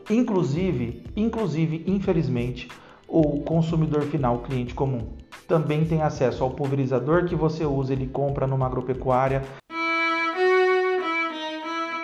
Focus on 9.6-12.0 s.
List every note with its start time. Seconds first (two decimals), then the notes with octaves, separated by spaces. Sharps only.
9.71 E4
10.35 F#4
11.00 E4
11.32 D#4
11.65 E4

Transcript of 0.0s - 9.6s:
Inclusive, inclusive, infelizmente, o consumidor final, cliente comum, também tem acesso ao pulverizador que você usa, ele compra numa agropecuária,